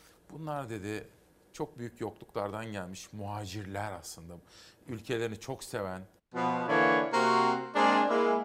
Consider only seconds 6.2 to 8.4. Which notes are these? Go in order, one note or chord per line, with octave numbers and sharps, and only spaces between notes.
B2 F3 B3
D3 E3 A#3 D4 E4 C#5
C3 A#3 C4 F#4
G#3 A#3 C4 D4 G#4 D5
G#3 A#3 E4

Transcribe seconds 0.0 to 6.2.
bunlar dedi çok büyük yokluklardan gelmiş muhacirler aslında. Ülkelerini çok seven,